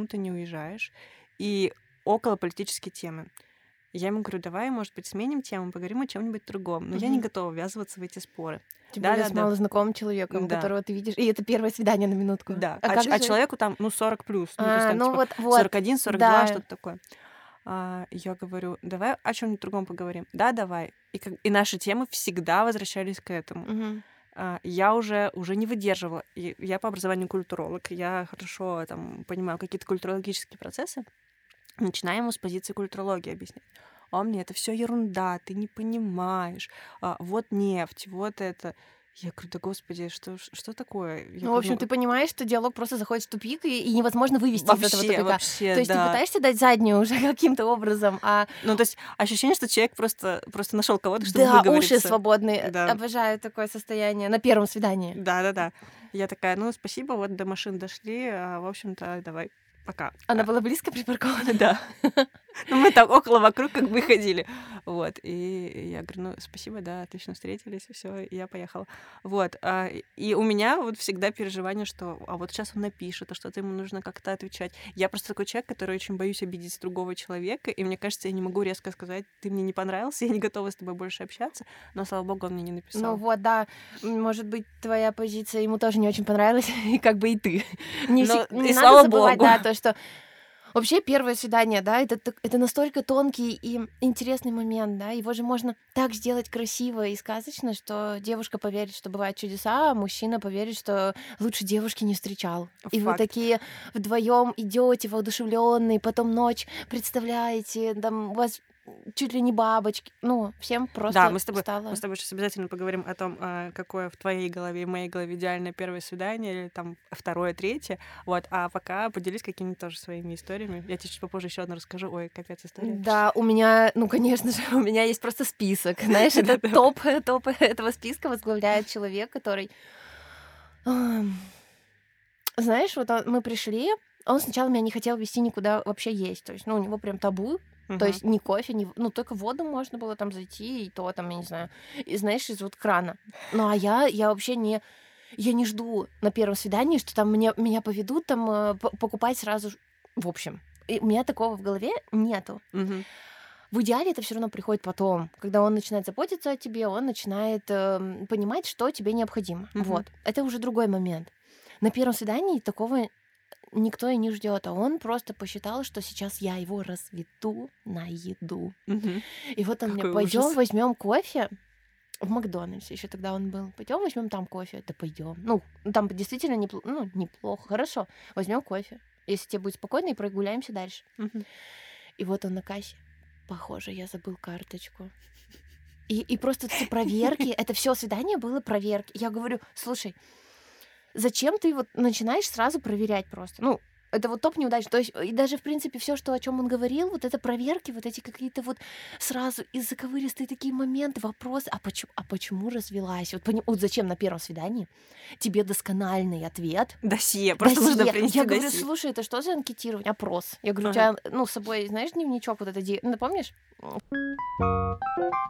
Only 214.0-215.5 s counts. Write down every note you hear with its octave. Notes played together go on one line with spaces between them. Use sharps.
C#4 G#6
B5
C#2 F#2 A#4 F5 C#6 D#6
G5 E6
F4 C5 F#5
G5 C6 D6